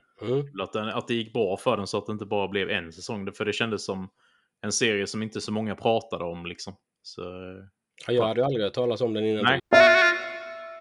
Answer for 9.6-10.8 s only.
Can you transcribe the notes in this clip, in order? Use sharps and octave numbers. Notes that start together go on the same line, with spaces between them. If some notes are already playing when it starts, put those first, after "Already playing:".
F4 E5
F#4
F4
F#4
F4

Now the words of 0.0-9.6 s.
Mm. Att, den, att det gick bra för den så att det inte bara blev en säsong. För det kändes som en serie som inte så många pratade om liksom. Så Ja, jag hade ju aldrig hört talas om den innan Nej.